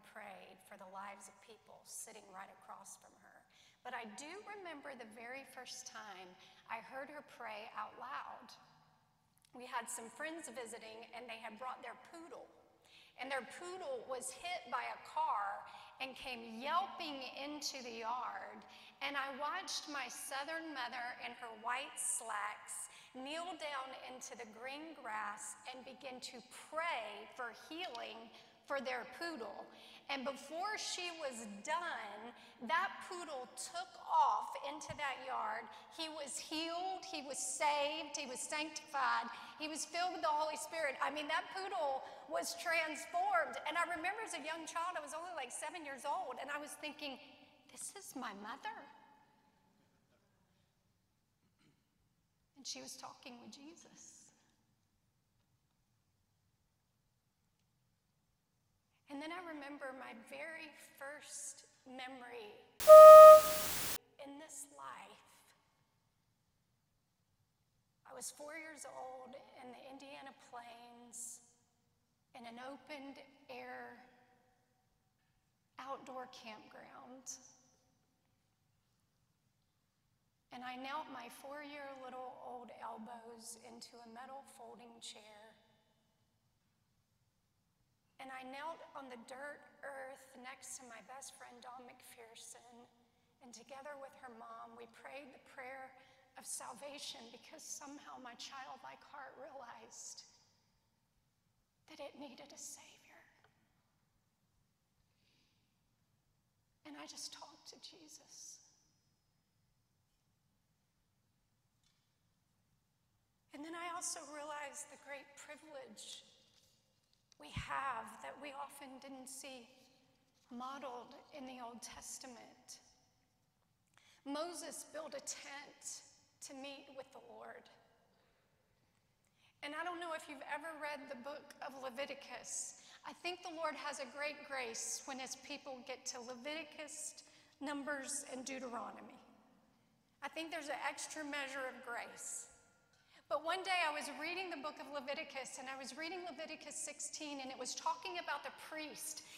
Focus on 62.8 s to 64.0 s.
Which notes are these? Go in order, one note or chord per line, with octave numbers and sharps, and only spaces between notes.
D#5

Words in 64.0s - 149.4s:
in this life. I was four years old in the Indiana Plains in an open air outdoor campground. And I knelt my four year little old elbows into a metal folding chair and I knelt on the dirt earth next to my best friend, Dawn McPherson. And together with her mom, we prayed the prayer of salvation because somehow my childlike heart realized that it needed a Savior. And I just talked to Jesus. And then I also realized the great privilege we have that we often didn't see modeled in the Old Testament. Moses built a tent to meet with the Lord. And I don't know if you've ever read the book of Leviticus. I think the Lord has a great grace when his people get to Leviticus, Numbers, and Deuteronomy. I think there's an extra measure of grace. But one day I was reading the book of Leviticus and I was reading Leviticus 16 and it was talking about the priest